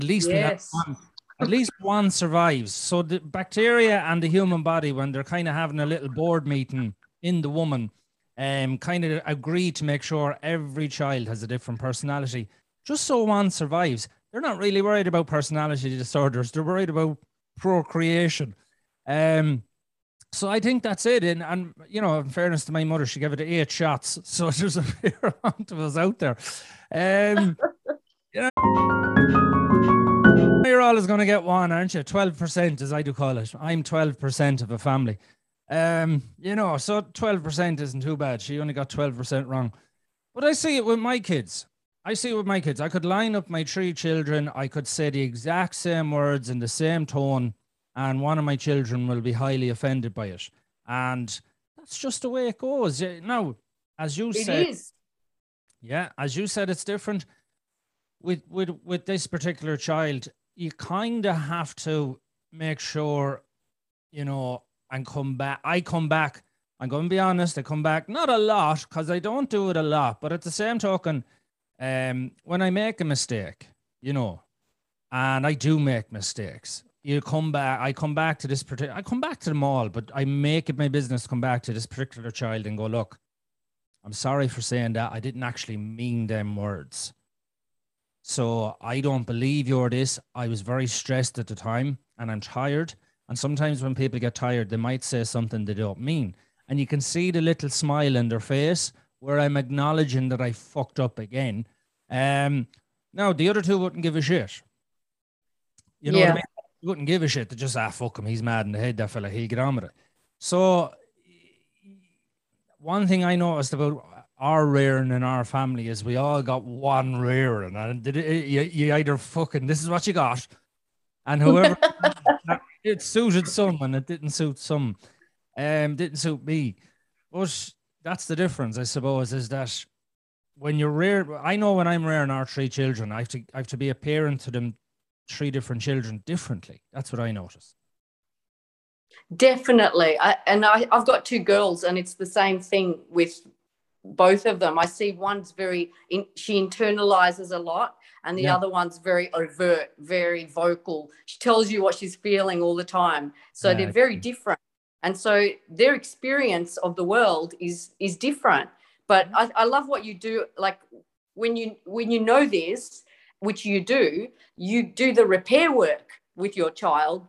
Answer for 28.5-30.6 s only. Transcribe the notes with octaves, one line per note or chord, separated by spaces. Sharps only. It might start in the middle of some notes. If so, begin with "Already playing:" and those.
C6
G#2 F#3 C4 A#5
C#6
F6
F#6
F2 C#3 G#3 G#6
D#6
C#6
A#2 F#3 C#4 C6
C#6
C#6
C2 C3 F3 G#3 F#6